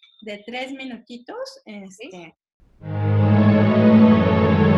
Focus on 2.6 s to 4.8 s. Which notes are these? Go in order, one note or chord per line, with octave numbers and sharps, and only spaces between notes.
G#2 D#3 G#3
A2 E3 G#3 A4 C#5
A2 F#3 A3 B4 D#5
F#2 E3 A3 A4 C#5
F#2 D#3 G#3